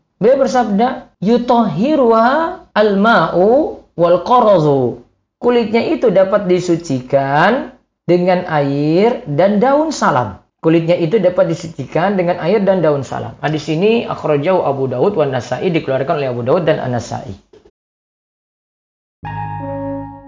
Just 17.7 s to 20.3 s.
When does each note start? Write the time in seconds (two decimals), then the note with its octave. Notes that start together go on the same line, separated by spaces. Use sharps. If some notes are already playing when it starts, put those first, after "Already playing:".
19.23 G#1 G#5 A#5
19.60 C#4